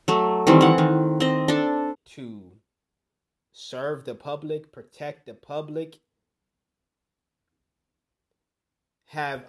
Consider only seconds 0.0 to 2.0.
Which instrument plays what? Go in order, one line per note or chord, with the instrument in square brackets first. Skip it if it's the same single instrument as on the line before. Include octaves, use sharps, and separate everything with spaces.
[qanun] F#3 A3
D#3 E3 G3 C4
E3 F#5
D#3
C4 D#5
D4 A4